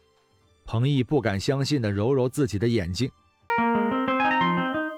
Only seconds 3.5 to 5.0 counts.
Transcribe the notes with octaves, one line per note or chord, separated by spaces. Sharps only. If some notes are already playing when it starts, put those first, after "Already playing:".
Already playing: A#4
A#3
G#3
C4
C4 C5
D#4 G#5
A#5
F3 C6
C4
D#4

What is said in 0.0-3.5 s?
彭毅不敢相信的揉揉自己的眼睛，